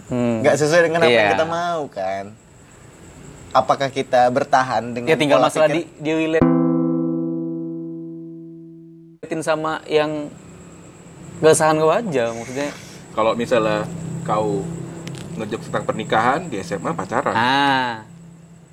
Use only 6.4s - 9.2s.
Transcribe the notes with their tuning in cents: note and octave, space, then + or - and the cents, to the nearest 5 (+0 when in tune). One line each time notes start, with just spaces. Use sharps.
E3 +0 C4 -25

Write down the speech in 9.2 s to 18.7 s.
di sama yang keresahan kau aja maksudnya. Kalau misalnya kau ngejok tentang pernikahan di SMA pacaran, Ah,